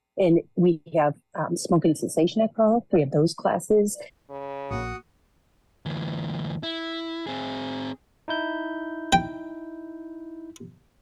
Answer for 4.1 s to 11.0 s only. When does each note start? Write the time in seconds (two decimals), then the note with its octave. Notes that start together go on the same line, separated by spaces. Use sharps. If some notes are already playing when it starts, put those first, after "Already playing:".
4.30 C#3
4.71 A#1 A#2 F#4 C#6 D#6
5.86 D2 E3
6.63 E4
7.27 C4 G#4
8.28 D#4 E4 G6
9.13 G5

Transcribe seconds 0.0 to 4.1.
And we have um, smoking cessation at Carle. We have those classes.